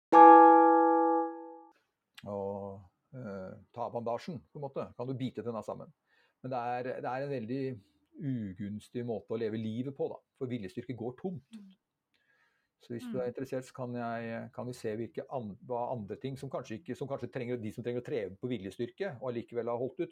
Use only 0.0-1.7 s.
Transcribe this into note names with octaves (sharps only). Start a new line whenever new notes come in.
E4 B4 G#5 A5 D6 G#6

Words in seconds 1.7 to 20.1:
å eh, ta bandasjen, på en måte. Kan du bite denne sammen. Men det er, det er, en veldig ugunstig måte å leve livet på, da. For viljestyrke går tomt. Så hvis du er mm. interessert, så kan, jeg, kan vi se hvilke an, hva andre ting som kanskje, ikke, som kanskje trenger, de som trenger å treve på viljestyrke, og allikevel har holdt ut,